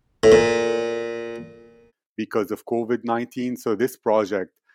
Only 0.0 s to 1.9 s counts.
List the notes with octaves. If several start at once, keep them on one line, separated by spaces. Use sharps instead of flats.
A2
A#2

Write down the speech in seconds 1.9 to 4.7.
because of COVID 19, so this project